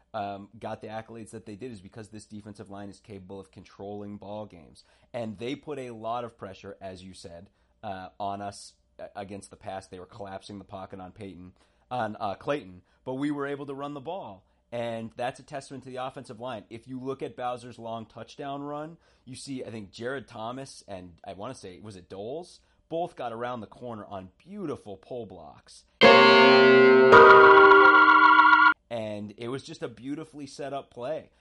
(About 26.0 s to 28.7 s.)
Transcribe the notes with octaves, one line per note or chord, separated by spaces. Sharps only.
A#3 G4 C5 C#5
D#4 A#4 B4 B5 C#6 F6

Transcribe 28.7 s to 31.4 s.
And it was just a beautifully set up play.